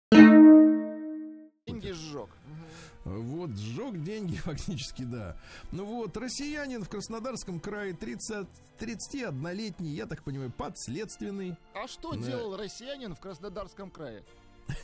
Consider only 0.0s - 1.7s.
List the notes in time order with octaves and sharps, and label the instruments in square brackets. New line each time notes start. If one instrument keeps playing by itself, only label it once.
[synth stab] A3 D#4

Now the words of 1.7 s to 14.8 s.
деньги сжег. Вот, сжег деньги фактически, да. Ну вот, россиянин в Краснодарском крае 30, 31-летний, я так понимаю, подследственный. А что Да. делал россиянин в Краснодарском крае?